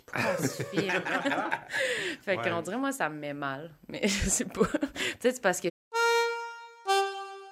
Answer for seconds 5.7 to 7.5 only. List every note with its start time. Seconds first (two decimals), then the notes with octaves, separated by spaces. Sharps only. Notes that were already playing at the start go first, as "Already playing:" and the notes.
5.94 A#4
6.88 G4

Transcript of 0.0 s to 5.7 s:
Pourquoi se filme? Fait que Ouais. on dirait moi ça me met mal mais je sais pas peut-être c'est parce que